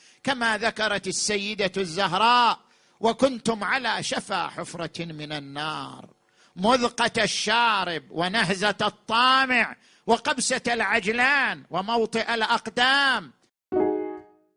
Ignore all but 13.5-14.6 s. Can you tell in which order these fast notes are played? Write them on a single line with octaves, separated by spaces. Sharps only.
F#4 D#4 G#4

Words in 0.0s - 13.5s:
كما ذكرت السيدة الزهراء وكنتم على شفا حفرة من النار مذقة الشارب ونهزة الطامع وقبسة العجلان وموطئ الأقدام